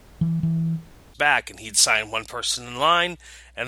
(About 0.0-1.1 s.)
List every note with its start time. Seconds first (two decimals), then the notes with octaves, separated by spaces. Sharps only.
0.21 E3
0.43 E3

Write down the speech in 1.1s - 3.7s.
back, and he'd sign one person in line, and